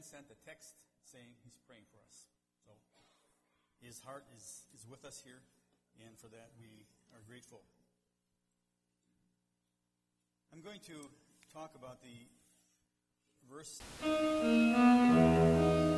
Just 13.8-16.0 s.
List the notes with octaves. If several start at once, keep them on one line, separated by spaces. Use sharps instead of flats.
D#4
A#3
B3
E2
D#4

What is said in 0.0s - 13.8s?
sent a text saying he's praying for us. So his heart is, is with us here, and for that we are grateful. I'm going to talk about the verse